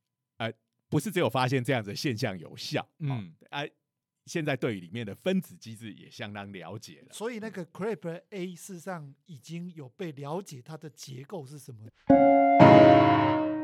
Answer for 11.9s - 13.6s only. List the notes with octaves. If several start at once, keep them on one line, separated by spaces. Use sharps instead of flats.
C#4 F5 F#5
F#2 A2 C#3 D#4 D#5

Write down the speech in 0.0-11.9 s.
呃不是只有发现这样子的现象有效，嗯嗯。啊，现在对于里面的分子机制也相当了解了。所以那个 CREB A 事实上已经有被了解它的结构是什么。